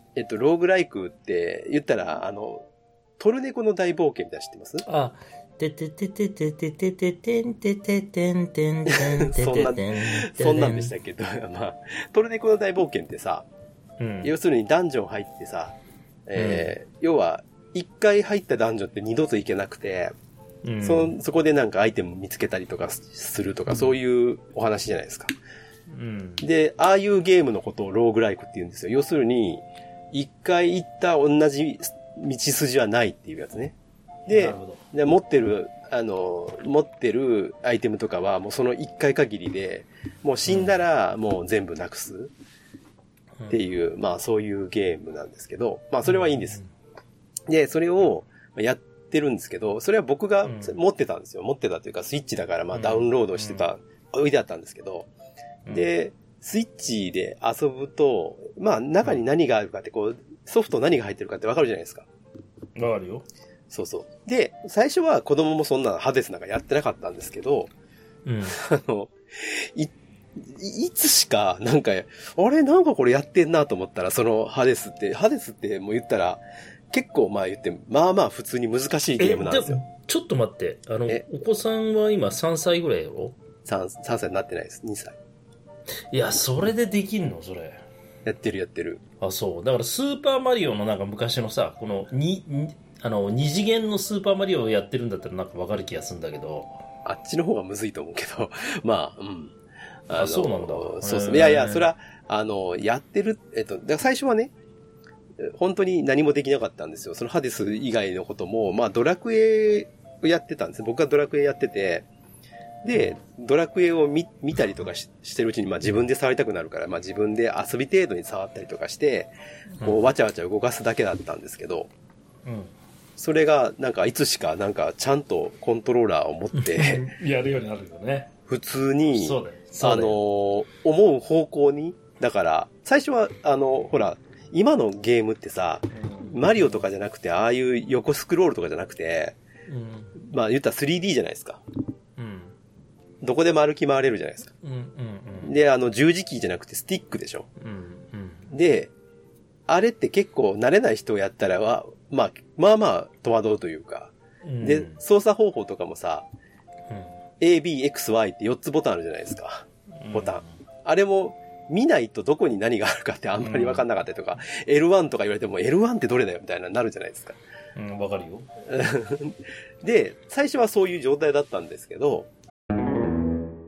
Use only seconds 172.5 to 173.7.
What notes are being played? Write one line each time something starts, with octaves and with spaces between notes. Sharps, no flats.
G#2
B2
C#3
A#2
E2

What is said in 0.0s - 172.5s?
えっと、ローグライクって言ったら、あの、トルネコの大冒険みたいな知ってます？あ、てててててててててんてててんてんてんてそんなてんそんなんでしたけど、まあ、トルネコの大冒険ってさ、うん。要するにダンジョン入ってさ、えー要は、一回入ったダンジョンって二度と行けなくて、うんその、そこでなんかアイテム見つけたりとかするとか、そういうお話じゃないですか。うん。で、ああいうゲームのことをローグライクって言うんですよ。要するに、一回行った同じ道筋はないっていうやつね。なで。で持ってる、あの、持ってるアイテムとかはもうその一回限りで、もう死んだらもう全部なくすっていう、まあそういうゲームなんですけど、まあそれはいいんです。で、それをやってるんですけど、それは僕がうん持ってたんですよ。持ってたというかスイッチだからまあうんダウンロードしてた、置いてあったんですけど、うん、で、スイッチで遊ぶと、まあ中に何があるかってこう、ソフト何が入ってるかってわかるじゃないですか。わかるよ。そうそう。で、最初は子供もそんなハデスなんかやってなかったんですけど、うん。あの、い、いいつしか、なんか、あれなんかこれやってんなと思ったら、そのハデスって、ハデスってもう言ったら、結構まあ言って、まあまあ普通に難しいゲームなんですよ。も、ちょっと待って。あのえ、お子さんは今3歳ぐらいやろ？3, 3歳になってないです。2歳。いや、それでできんの？それ。やってるやってる。あ、そう。だから、スーパーマリオのなんか昔のさ、この、に、にあの、二次元のスーパーマリオをやってるんだったらなんかわかる気がするんだけど。あっちの方がむずいと思うけど、まあ、うん。あそうなんだそうそう。いやいや、それは、あの、やってる、えっと、最初はね、本当に何もできなかったんですよ。そのハデス以外のことも、まあ、ドラクエをやってたんです僕はドラクエやってて、で、ドラクエを見見たりとかししてるうちに、まあ自分で触りたくなるから、まあ自分で遊び程度に触ったりとかして、こう、わちゃわちゃ動かすだけだったんですけど、うん。それが、なんか、いつしか、なんか、ちゃんとコントローラーを持って、 やるようになるよね。普通に、あの思う方向に、だから、最初は、あの、ほら、今のゲームってさ、うんマリオとかじゃなくて、ああいう横スクロールとかじゃなくて、うん。まあ言ったら 3D じゃないですか。うん。どこでも歩き回れるじゃないですか。うん。うん。うん。で、あの、十字キーじゃなくてスティックでしょ。うん。うん。で、あれって結構慣れない人をやったらは、まあ、まあまあ戸惑うというか。うん。で、操作方法とかもさ、うん、A, B, X, Y って4つボタンあるじゃないですか。ボタン。あれも、見ないとどこに何があるかってあんまり分かんなかったりとか、L1 とか言われても L1 ってどれだよみたいななるじゃないですか。うん。わかるよ。で、最初はそういう状態だったんですけど、